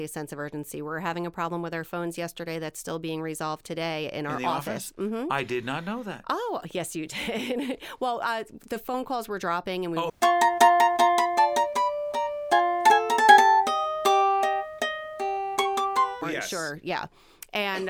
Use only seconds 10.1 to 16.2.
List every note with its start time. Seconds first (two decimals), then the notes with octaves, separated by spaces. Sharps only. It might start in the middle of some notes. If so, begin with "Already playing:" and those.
10.22 F4 C#6
10.41 A#5
10.60 F4 A#5
10.80 A#5
10.99 F4 A#5
11.18 B5
11.37 D5 A5
11.56 A#5
11.75 D5 B5
12.14 D5 A#5
12.51 F4 G#5
12.85 A5
12.90 A4 G#5
13.10 A#5
13.18 A5
13.28 G4 G#5
13.38 A5
13.67 D#5
14.05 G4 D6
14.43 D#5
14.82 D#5
15.20 G4
15.58 G4 C#6
15.77 D6
15.96 B4 C6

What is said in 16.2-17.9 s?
weren't yes. sure. Yeah. And